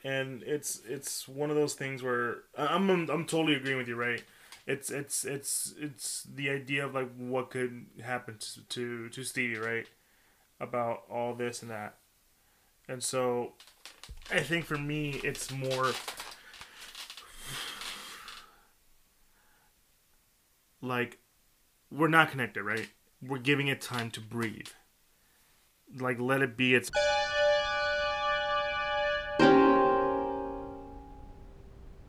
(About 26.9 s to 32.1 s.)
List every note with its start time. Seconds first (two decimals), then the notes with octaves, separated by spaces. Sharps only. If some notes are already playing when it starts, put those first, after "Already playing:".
26.93 D5 G#5 F#6
29.39 C#4 G4 A#4 C5